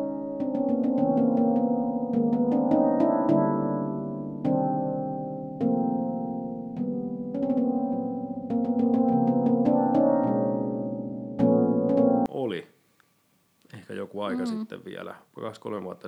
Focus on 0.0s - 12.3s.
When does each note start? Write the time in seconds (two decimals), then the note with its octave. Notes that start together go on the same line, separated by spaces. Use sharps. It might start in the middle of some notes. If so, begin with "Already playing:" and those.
Already playing: D#3 G#3 C#4 D#4
0.40 C4 D4
0.55 B3 C#4
0.69 A#3 C4
0.83 C4 D4
0.98 C#3 E3 A3 B3 C#4
1.17 A#3 C4
1.37 A#3
1.56 B3
2.13 D#3 G#3 A#3
2.33 B3
2.52 C4 D4
2.71 C#4 D#4
3.00 D4 E4
3.29 D3 G3 A#3 D4 E4
4.45 C3 D#3 G3 C4 D4
5.60 C3 F3 A3 A#3 C4
6.76 D#3 G3 A#3 B3
7.35 C#4
7.43 C4
7.50 B3
7.57 A#3 C4
7.92 A#2 F#3 A#3
8.50 A#3 C4
8.65 B3
8.79 A#3 C4
8.94 A#3 C4
9.08 C#3 F3 A#3
9.27 B3
9.46 A#3 C4
9.65 C4 D4
9.95 C#4 D#4
10.23 B2 G#3
11.39 A#2 F3 A3 B3 C#4
11.89 C#4
11.97 A#3 C4